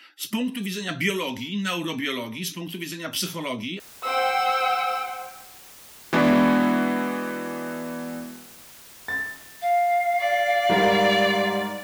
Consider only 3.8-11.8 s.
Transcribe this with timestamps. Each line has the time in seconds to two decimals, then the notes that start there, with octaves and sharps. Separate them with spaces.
4.03 C5 F#5 G5 E6
6.13 E3 G#3 B3 D4 E4 F#4
9.08 A6
9.62 F5
10.20 D5
10.69 G#2 G3 A#4